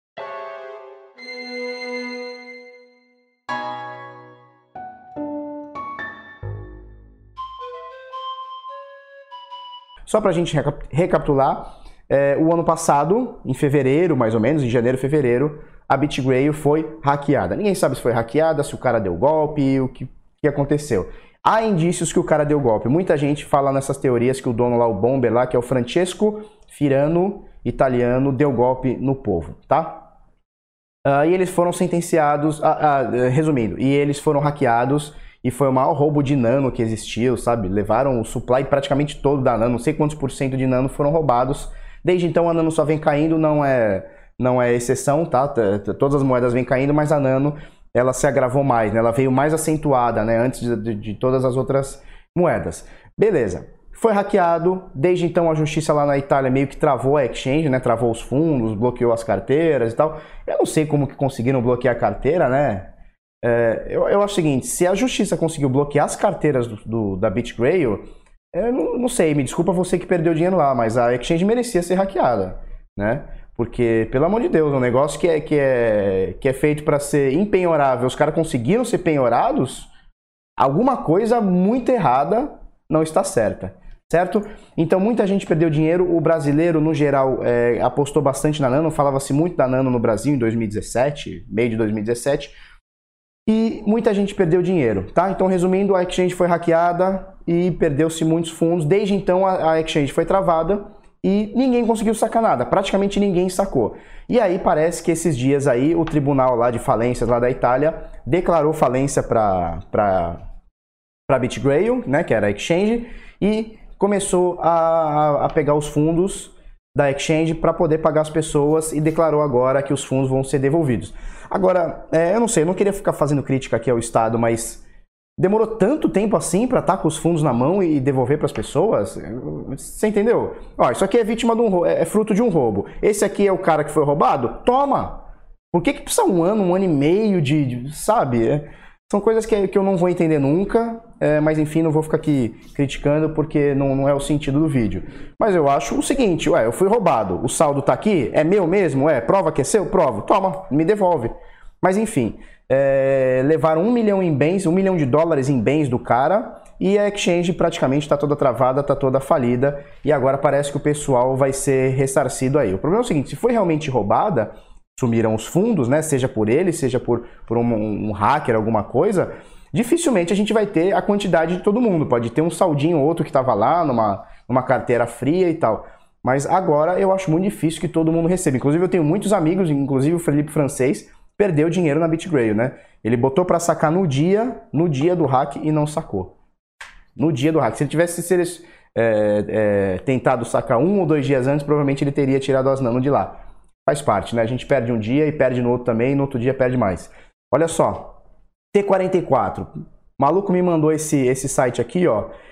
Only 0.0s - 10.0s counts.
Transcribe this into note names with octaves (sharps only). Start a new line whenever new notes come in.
G4 G#4 C5 C#5 E5 A5 F#6
B3 C7
B2 D#4 C#5 G#5 B5
F#5
D4
C#6
A6
G#1
C6
B4
E5
C5
C6
C6
C#5
B5
B5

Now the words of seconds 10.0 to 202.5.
Só para a gente recapitular, é, o ano passado, em fevereiro, mais ou menos, em janeiro, fevereiro, a BitGrail foi hackeada. Ninguém sabe se foi hackeada, se o cara deu golpe, o que, que aconteceu. Há indícios que o cara deu golpe. Muita gente fala nessas teorias que o dono lá, o bomber lá, que é o Francesco Firano, italiano, deu golpe no povo, tá? Uh, e eles foram sentenciados, uh, uh, resumindo, e eles foram hackeados e foi o maior roubo de nano que existiu, sabe? Levaram o supply praticamente todo da nano, não sei quantos por cento de nano foram roubados. Desde então a nano só vem caindo, não é não é exceção, tá? Todas as moedas vêm caindo, mas a Nano ela se agravou mais, né? Ela veio mais acentuada, né? Antes de, de, de todas as outras moedas. Beleza. Foi hackeado, desde então a justiça lá na Itália meio que travou a exchange, né? Travou os fundos, bloqueou as carteiras e tal. Eu não sei como que conseguiram bloquear a carteira, né? É, eu, eu acho o seguinte, se a justiça conseguiu bloquear as carteiras do, do da BitGrail, eu não, não, sei, me desculpa você que perdeu dinheiro lá, mas a exchange merecia ser hackeada, né? Porque, pelo amor de Deus, um negócio que é, que é, que é feito para ser empenhorável, os caras conseguiram ser penhorados, alguma coisa muito errada não está certa certo? Então muita gente perdeu dinheiro, o brasileiro no geral é, apostou bastante na Nano, falava-se muito da Nano no Brasil em 2017, meio de 2017, e muita gente perdeu dinheiro, tá? Então resumindo, a exchange foi hackeada e perdeu-se muitos fundos, desde então a, a exchange foi travada e ninguém conseguiu sacar nada, praticamente ninguém sacou. E aí parece que esses dias aí o tribunal lá de falências lá da Itália declarou falência para para BitGrail, né, que era a exchange, e começou a, a pegar os fundos da exchange para poder pagar as pessoas e declarou agora que os fundos vão ser devolvidos. Agora, é, eu não sei, eu não queria ficar fazendo crítica aqui ao Estado, mas demorou tanto tempo assim para estar tá com os fundos na mão e devolver para as pessoas? Você entendeu? Ó, isso aqui é vítima de um é, é fruto de um roubo. Esse aqui é o cara que foi roubado? Toma! Por que, que precisa um ano, um ano e meio de, de sabe? É, são coisas que, que eu não vou entender nunca, é, mas enfim, não vou ficar aqui criticando porque não, não é o sentido do vídeo. Mas eu acho o seguinte, ué, eu fui roubado, o saldo tá aqui, é meu mesmo? É, prova que é seu? Prova, toma, me devolve. Mas enfim, é, levaram um milhão em bens, um milhão de dólares em bens do cara e a exchange praticamente está toda travada, está toda falida e agora parece que o pessoal vai ser ressarcido aí. O problema é o seguinte, se foi realmente roubada, sumiram os fundos, né? Seja por ele, seja por, por um, um hacker, alguma coisa, dificilmente a gente vai ter a quantidade de todo mundo. Pode ter um saldinho ou outro que estava lá numa, numa carteira fria e tal. Mas agora eu acho muito difícil que todo mundo receba. Inclusive eu tenho muitos amigos, inclusive o Felipe Francês, perdeu dinheiro na BitGrail, né? Ele botou para sacar no dia, no dia do hack e não sacou. No dia do hack. Se ele tivesse se ele, é, é, tentado sacar um ou dois dias antes, provavelmente ele teria tirado as nano de lá. Faz parte, né? A gente perde um dia e perde no outro também, e no outro dia perde mais. Olha só, T44. O maluco me mandou esse, esse site aqui, ó.